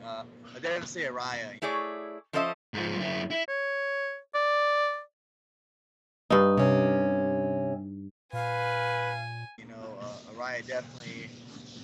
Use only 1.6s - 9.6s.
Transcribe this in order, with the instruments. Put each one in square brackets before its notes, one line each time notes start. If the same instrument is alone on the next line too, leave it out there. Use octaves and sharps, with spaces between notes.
[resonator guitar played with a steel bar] A3 E4 G#4 C#5 D5
F3 C#4 A4 C5 D#5 E5
[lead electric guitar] G#2 F3
F#2 E4
E4
[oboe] C#5
D5
[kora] G2 D#4
[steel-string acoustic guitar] C3 C#4
[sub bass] A#2 [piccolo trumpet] B4 [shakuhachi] F5 [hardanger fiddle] G#5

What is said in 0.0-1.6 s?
Uh, I didn't say Urijah.